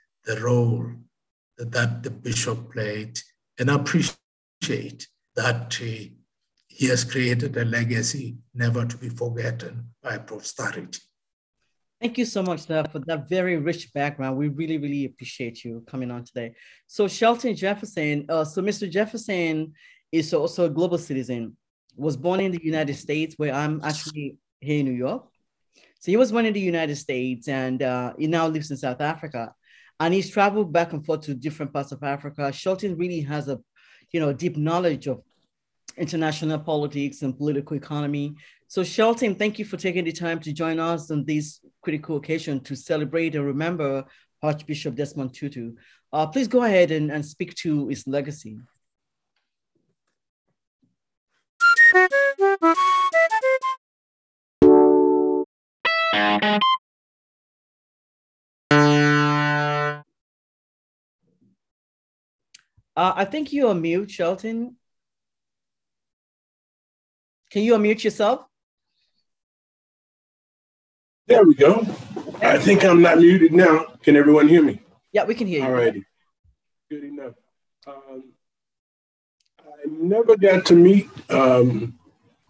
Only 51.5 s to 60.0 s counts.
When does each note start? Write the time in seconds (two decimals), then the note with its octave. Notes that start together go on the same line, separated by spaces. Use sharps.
51.61 F6
51.77 A#6
51.94 F#4
52.12 C#5
52.40 G4
52.62 E4
52.76 C#6
53.13 E5
53.31 A5
53.42 C5
53.63 C6
54.62 D4 F#4 A4
55.86 E5
56.13 G#2
56.43 G#3
56.62 C6
58.71 D3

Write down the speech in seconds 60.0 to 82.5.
Uh, I think you're mute, Shelton. Can you unmute yourself? There we go. I think I'm not muted now. Can everyone hear me? Yeah, we can hear you. All righty. Good enough. Um, I never got to meet um,